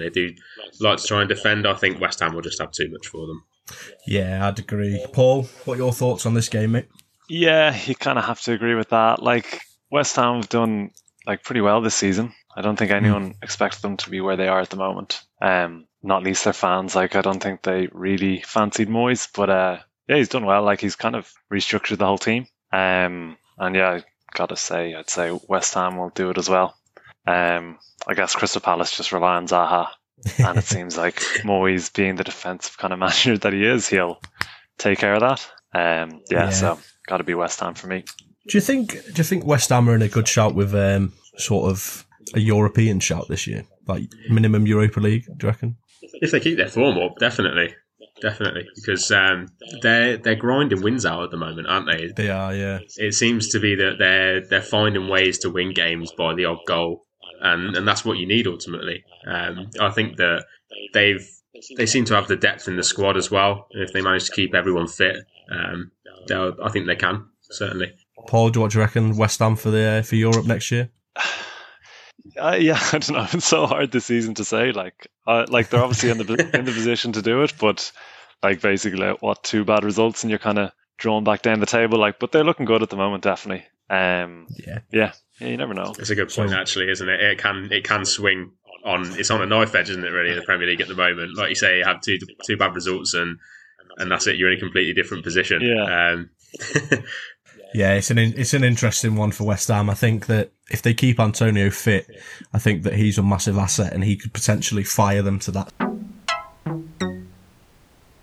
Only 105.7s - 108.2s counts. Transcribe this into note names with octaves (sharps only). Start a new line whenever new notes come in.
F#3 G#3 A3 B3 G4
E5 F5 G#5 B5 C6 E6
D#3 E3
F#2 F#3 A#6